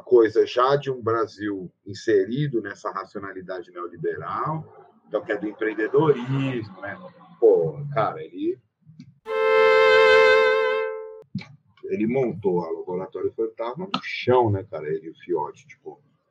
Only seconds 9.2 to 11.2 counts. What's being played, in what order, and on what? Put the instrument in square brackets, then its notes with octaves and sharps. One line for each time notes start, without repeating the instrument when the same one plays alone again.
[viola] A4 C5